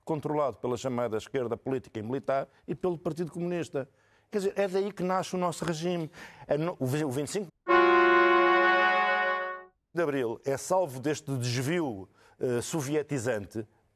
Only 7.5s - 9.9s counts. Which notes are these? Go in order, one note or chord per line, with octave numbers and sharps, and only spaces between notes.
F#3 G#3 F4 F#4